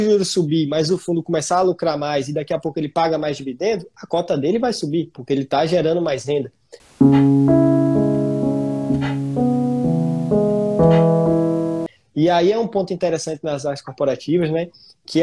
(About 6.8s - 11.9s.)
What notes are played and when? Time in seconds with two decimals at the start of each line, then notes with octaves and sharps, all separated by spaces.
7.01 C#3
7.48 E4
7.95 G#3
8.42 C#4
8.90 C#3
9.36 B3
9.84 E3
10.31 G#3
10.79 E3
11.26 E4